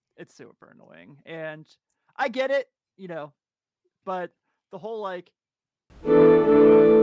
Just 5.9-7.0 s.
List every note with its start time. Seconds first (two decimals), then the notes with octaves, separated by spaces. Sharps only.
6.03 E3 B3 D4 A4
6.43 E3 A3 D4 A4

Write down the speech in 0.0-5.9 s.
it's super annoying, and I get it, you know, but the whole like